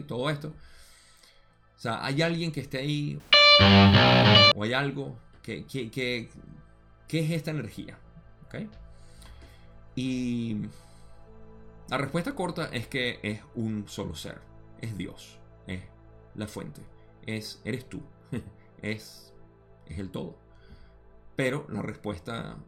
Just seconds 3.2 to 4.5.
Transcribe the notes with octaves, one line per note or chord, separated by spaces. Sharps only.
D5
G2
B1
G#2
D5